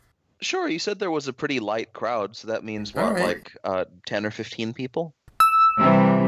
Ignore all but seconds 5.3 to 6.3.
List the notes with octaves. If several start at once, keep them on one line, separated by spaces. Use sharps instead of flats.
E6
C3 E3 G3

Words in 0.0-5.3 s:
Sure, you said there was a pretty light crowd, so that means what, All right. like uh, ten or fifteen people?